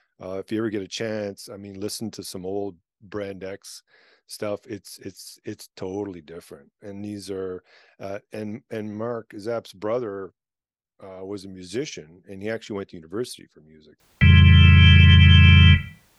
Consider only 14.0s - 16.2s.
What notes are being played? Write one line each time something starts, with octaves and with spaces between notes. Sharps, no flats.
F2 A2 C#3 E3 G3